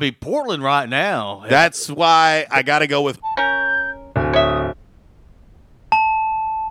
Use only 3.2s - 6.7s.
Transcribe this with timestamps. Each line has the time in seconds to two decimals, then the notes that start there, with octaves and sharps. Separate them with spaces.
3.23 A5
3.37 C#4 A#4 G6
4.16 D1 G#5
4.33 C#5 E5 D#6
5.92 A5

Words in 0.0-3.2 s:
mean Portland right now. That's why I got to go with